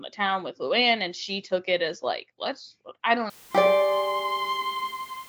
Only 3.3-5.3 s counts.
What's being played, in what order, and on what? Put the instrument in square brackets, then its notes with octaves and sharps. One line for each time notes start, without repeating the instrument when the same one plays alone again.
[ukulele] G4 G#4 D5 [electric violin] C6